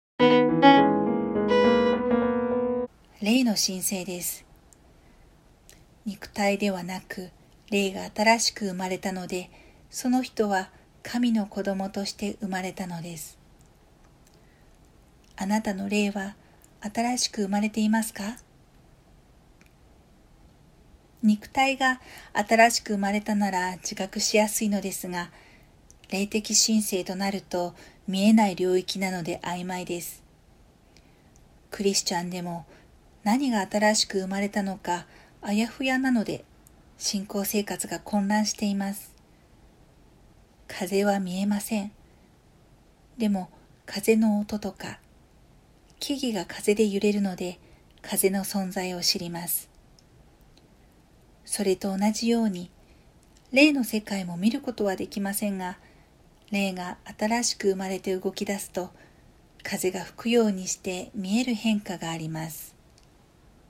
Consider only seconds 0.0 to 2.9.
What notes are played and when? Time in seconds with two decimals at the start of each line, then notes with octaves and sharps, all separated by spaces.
0.20 D#3 B3
0.49 E3
0.62 C#4
0.77 G#3
1.06 A#3
1.35 G#3
1.49 B4
1.64 A#3
1.93 B3
2.11 A#3
2.22 B3
2.51 B3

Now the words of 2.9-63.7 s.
霊の神聖です。肉体ではなく、霊が新しく生まれたので、その人は神の子供として生まれたのです。あなたの霊は新しく生まれていますか？肉体が新しく生まれたなら自覚しやすいのですが、霊的神聖となると見えない領域なので曖昧です。クリスチャンでも何が新しく生まれたのかあやふやなので信仰生活が混乱しています。風は見えません。でも風の音とか木々が風で揺れるので風の存在を知ります。それと同じように、霊の世界も見ることはできませんが、霊が新しく生まれて動き出すと、風が吹くようにして見える変化があります。